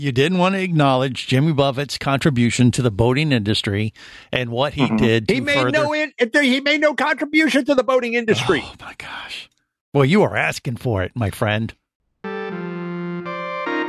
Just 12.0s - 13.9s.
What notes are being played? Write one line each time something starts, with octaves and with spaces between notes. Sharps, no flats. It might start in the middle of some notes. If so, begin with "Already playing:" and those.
G3 A4
F3
C5 D5
C#4 D#4 F4 A#4 A#5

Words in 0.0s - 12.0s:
You didn't want to acknowledge Jimmy Buffett's contribution to the boating industry and what he mm-hmm. did. To He made further, no in, he made no contribution to the boating oh, industry. Oh my gosh! Well, you are asking for it, my friend.